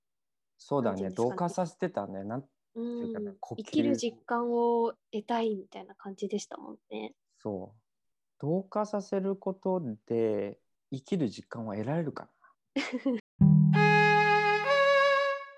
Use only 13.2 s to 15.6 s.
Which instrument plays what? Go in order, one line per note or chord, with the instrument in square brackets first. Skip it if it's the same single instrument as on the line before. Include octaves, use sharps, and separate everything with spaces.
[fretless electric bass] D#3 G3
[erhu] G#4
C#5